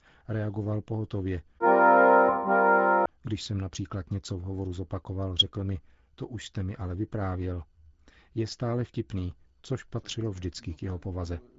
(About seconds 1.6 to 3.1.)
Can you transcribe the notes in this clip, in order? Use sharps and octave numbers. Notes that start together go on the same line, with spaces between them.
G3 C4 F4 A#4
G3 C4 F4 A#4